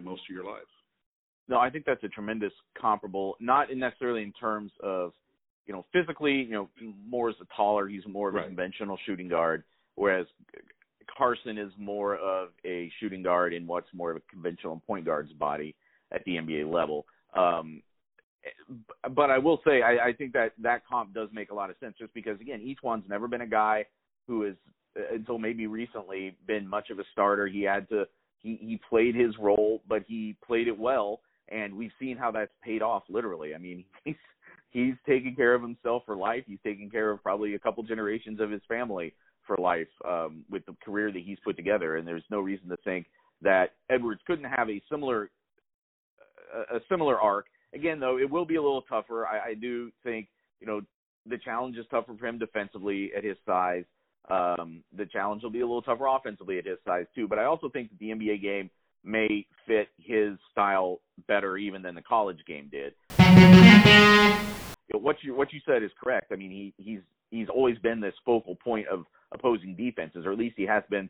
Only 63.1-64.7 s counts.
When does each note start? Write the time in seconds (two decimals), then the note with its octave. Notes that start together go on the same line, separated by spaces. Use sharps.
63.19 F#3
63.37 F#3
63.53 F#3
63.62 A#3
63.69 G#3
63.85 G#3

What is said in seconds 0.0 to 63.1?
most of your life. No, I think that's a tremendous comparable, not necessarily in terms of you know physically. You know, Moore is a taller, he's more of a right. conventional shooting guard, whereas Carson is more of a shooting guard in what's more of a conventional point guard's body at the NBA level. Um, but I will say I, I think that that comp does make a lot of sense just because again E'Twaun's never been a guy who has until maybe recently been much of a starter. He had to he he played his role, but he played it well, and we've seen how that's paid off literally. I mean he's he's taking care of himself for life. He's taking care of probably a couple generations of his family for life um, with the career that he's put together, and there's no reason to think that Edwards couldn't have a similar a, a similar arc again, though, it will be a little tougher. I, I do think, you know, the challenge is tougher for him defensively at his size. Um, the challenge will be a little tougher offensively at his size too. But I also think that the NBA game may fit his style better even than the college game did.